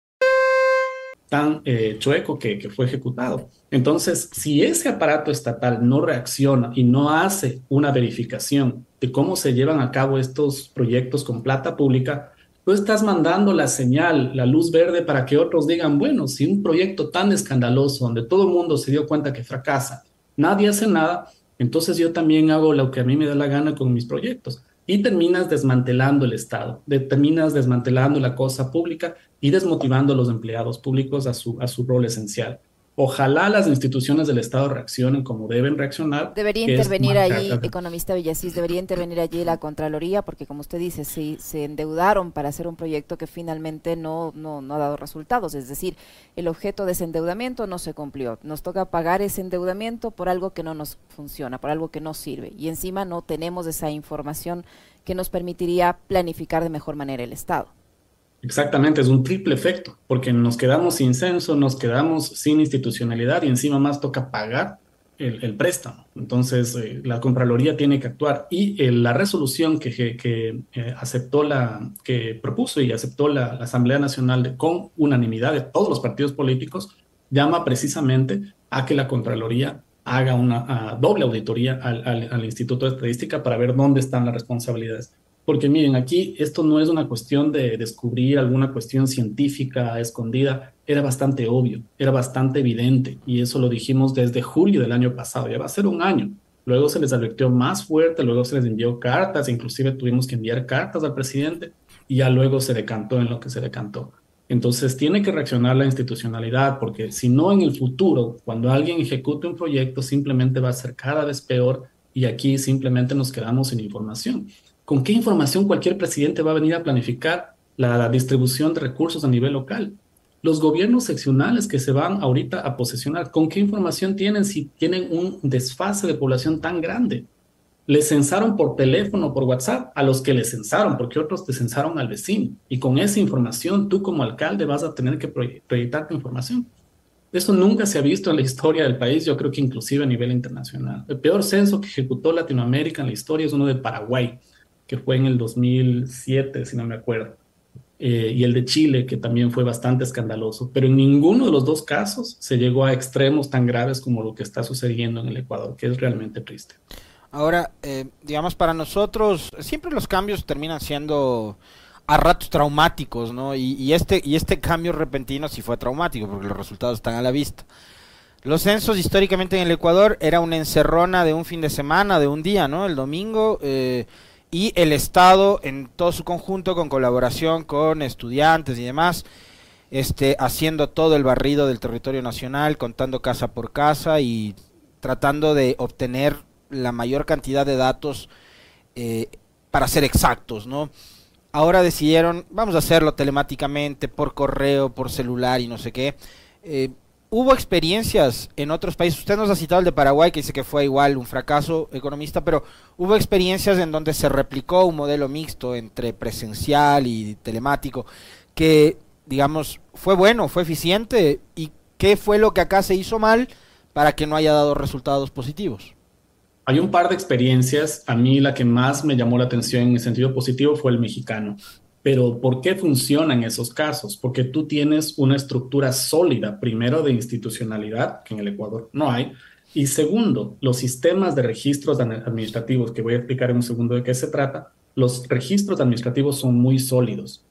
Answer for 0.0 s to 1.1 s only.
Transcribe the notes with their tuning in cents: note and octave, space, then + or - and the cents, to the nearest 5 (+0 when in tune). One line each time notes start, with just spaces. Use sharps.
C5 +5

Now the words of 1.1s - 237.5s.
tan eh, chueco que, que, fue ejecutado. Entonces, si ese aparato estatal no reacciona y no hace una verificación de cómo se llevan a cabo estos proyectos con plata pública, tú estás mandando la señal, la luz verde para que otros digan, bueno, si un proyecto tan escandaloso donde todo el mundo se dio cuenta que fracasa, nadie hace nada, entonces yo también hago lo que a mí me da la gana con mis proyectos. Y terminas desmantelando el Estado, terminas desmantelando la cosa pública y desmotivando a los empleados públicos a su, a su rol esencial. Ojalá las instituciones del Estado reaccionen como deben reaccionar. Debería intervenir ahí, economista Villasís, debería intervenir allí la Contraloría, porque como usted dice, si se endeudaron para hacer un proyecto que finalmente no, no, no ha dado resultados. Es decir, el objeto de ese endeudamiento no se cumplió. Nos toca pagar ese endeudamiento por algo que no nos funciona, por algo que no sirve. Y encima no tenemos esa información que nos permitiría planificar de mejor manera el Estado. Exactamente, es un triple efecto, porque nos quedamos sin censo, nos quedamos sin institucionalidad y encima más toca pagar el, préstamo. Entonces, eh, la Contraloría tiene que actuar y eh, la resolución que, que eh, aceptó la, que propuso y aceptó la, Asamblea Nacional con unanimidad de todos los partidos políticos, llama precisamente a que la Contraloría haga una doble auditoría al, al Instituto de Estadística para ver dónde están las responsabilidades. Porque miren, aquí esto no es una cuestión de descubrir alguna cuestión científica escondida, era bastante obvio, era bastante evidente, y eso lo dijimos desde julio del año pasado, ya va a ser un año. Luego se les advirtió más fuerte, luego se les envió cartas, inclusive tuvimos que enviar cartas al presidente, y ya luego se decantó en lo que se decantó. Entonces tiene que reaccionar la institucionalidad, porque si no en el futuro, cuando alguien ejecute un proyecto, simplemente va a ser cada vez peor y aquí simplemente nos quedamos sin información. ¿Con qué información cualquier presidente va a venir a planificar la distribución de recursos a nivel local? Los gobiernos seccionales que se van ahorita a posesionar, ¿con qué información tienen si tienen un desfase de población tan grande? Les censaron por teléfono, por WhatsApp, a los que les censaron, porque otros te censaron al vecino. Y con esa información, tú como alcalde vas a tener que proyectar tu información. Eso nunca se ha visto en la historia del país, yo creo que inclusive a nivel internacional. El peor censo que ejecutó Latinoamérica en la historia es uno de Paraguay, que fue en el 2007, si no me acuerdo, eh, y el de Chile, que también fue bastante escandaloso, pero en ninguno de los dos casos se llegó a extremos tan graves como lo que está sucediendo en el Ecuador, que es realmente triste. Ahora, eh, digamos, para nosotros, siempre los cambios terminan siendo a ratos traumáticos, ¿no? Y, este, y este cambio repentino sí fue traumático, porque los resultados están a la vista. Los censos históricamente en el Ecuador era una encerrona de un fin de semana, de un día, ¿no? El domingo. Eh, y el Estado en todo su conjunto con colaboración con estudiantes y demás, este, haciendo todo el barrido del territorio nacional, contando casa por casa y tratando de obtener la mayor cantidad de datos eh, para ser exactos, ¿no? Ahora decidieron, vamos a hacerlo telemáticamente, por correo, por celular y no sé qué. Eh, hubo experiencias en otros países. Usted nos ha citado el de Paraguay, que dice que fue igual un fracaso economista, pero hubo experiencias en donde se replicó un modelo mixto entre presencial y telemático, que, digamos, fue bueno, fue eficiente. ¿Y qué fue lo que acá se hizo mal para que no haya dado resultados positivos? Hay un par de experiencias. A mí la que más me llamó la atención en el sentido positivo fue el mexicano. Pero ¿por qué funcionan esos casos? Porque tú tienes una estructura sólida, primero de institucionalidad, que en el Ecuador no hay, y segundo, los sistemas de registros administrativos, que voy a explicar en un segundo de qué se trata, los registros administrativos son muy sólidos.